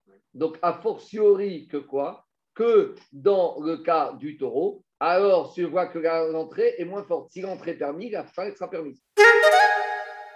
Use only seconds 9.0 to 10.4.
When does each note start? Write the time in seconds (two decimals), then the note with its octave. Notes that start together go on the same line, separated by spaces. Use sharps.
9.18 G#4
9.24 A#4
9.43 D#5
9.52 F#5
9.60 G#5